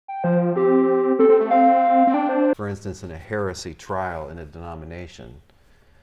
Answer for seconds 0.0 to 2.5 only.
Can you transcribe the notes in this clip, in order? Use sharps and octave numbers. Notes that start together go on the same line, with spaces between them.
G5
F3 C5
C4 G4
C4 A4
C4
A3
C4 F5
C4
D4 G5
C5